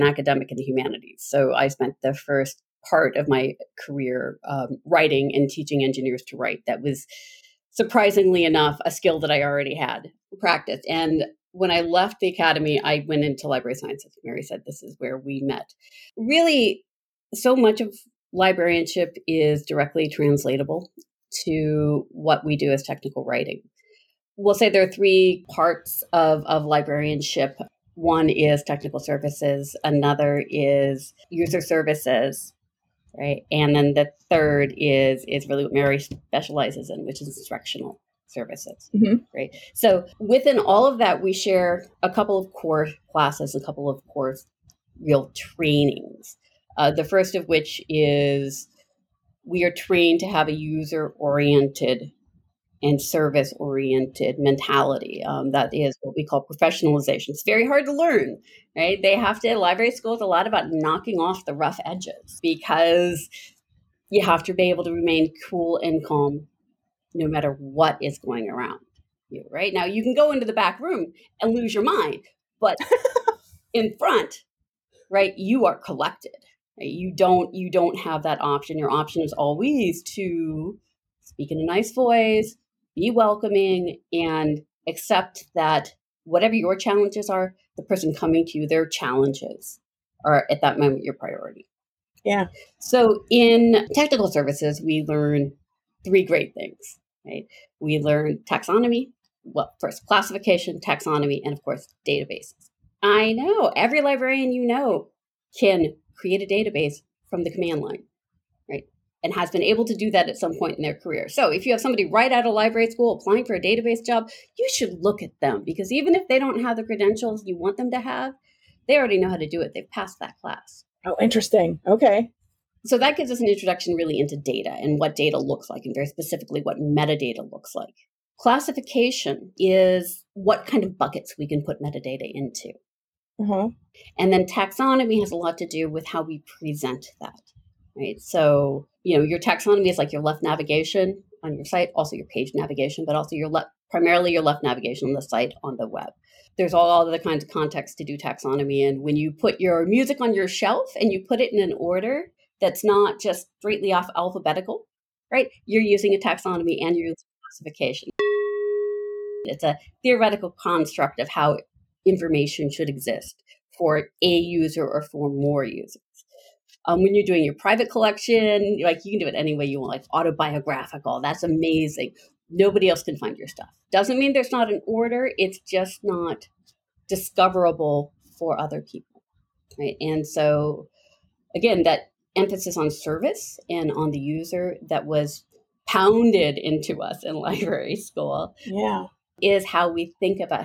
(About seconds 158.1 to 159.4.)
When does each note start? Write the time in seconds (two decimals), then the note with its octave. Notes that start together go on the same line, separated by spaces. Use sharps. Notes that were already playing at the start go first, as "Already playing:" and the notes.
158.19 G#4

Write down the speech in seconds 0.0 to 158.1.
academic in the humanities. So I spent the first part of my career um, writing and teaching engineers to write. That was surprisingly enough, a skill that I already had practiced. And when I left the academy, I went into library sciences. Mary said this is where we met. Really, so much of librarianship is directly translatable to what we do as technical writing. We'll say there are three parts of, of librarianship. One is technical services, another is user services, right? And then the third is is really what Mary specializes in, which is instructional services, mm-hmm. right? So within all of that, we share a couple of core classes, a couple of core real trainings. Uh, the first of which is we are trained to have a user oriented and service oriented mentality. Um, that is what we call professionalization. It's very hard to learn, right? They have to, library school is a lot about knocking off the rough edges because you have to be able to remain cool and calm no matter what is going around you, right? Now, you can go into the back room and lose your mind, but in front, right, you are collected. Right? You don't you don't have that option. Your option is always to speak in a nice voice, be welcoming and accept that whatever your challenges are, the person coming to you, their challenges are at that moment your priority. Yeah. So in technical services, we learn three great things, right? We learn taxonomy, well, first classification, taxonomy, and of course, databases. I know every librarian you know can create a database from the command line and has been able to do that at some point in their career. So if you have somebody right out of library school applying for a database job, you should look at them because even if they don't have the credentials you want them to have, they already know how to do it. They've passed that class. Oh, interesting. Okay. So that gives us an introduction really into data and what data looks like, and very specifically what metadata looks like. Classification is what kind of buckets we can put metadata into. Mm-hmm. And then taxonomy has a lot to do with how we present that, right? So, you know, your taxonomy is like your left navigation on your site, also your page navigation, but also your left, primarily your left navigation on the site on the web. There's all other kinds of context to do taxonomy. And when you put your music on your shelf and you put it in an order that's not just straightly off alphabetical, right? You're using a taxonomy and you're using classification.